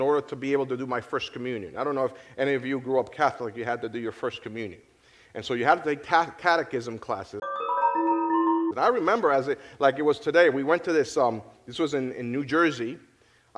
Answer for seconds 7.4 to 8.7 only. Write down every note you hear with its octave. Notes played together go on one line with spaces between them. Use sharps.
C#5 D6
D#6
A#4
B5
C#5 A#5
E4 A#5
A#5
A4
E4 C6
E4 C#6